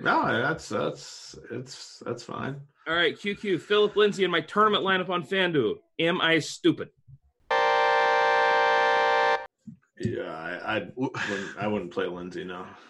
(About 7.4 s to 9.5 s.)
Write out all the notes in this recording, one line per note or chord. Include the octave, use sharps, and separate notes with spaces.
A#4 C5 D5 G5 A5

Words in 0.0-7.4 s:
No, that's that's it's that's fine. All right, QQ. Phillip Lindsay in my tournament lineup on FanDuel. Am I stupid?